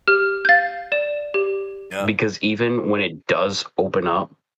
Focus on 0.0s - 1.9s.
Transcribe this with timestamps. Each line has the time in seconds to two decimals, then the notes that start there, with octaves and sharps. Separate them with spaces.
0.08 G4 F6
0.45 G6
0.49 F5 A6
0.92 D5 E7
1.34 G4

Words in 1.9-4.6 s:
Yeah. Because even when it does open up